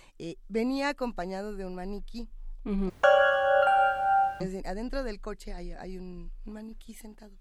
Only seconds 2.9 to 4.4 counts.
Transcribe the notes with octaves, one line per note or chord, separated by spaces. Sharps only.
C#5 D5 G5 F6 F#6 G#6
G5 F6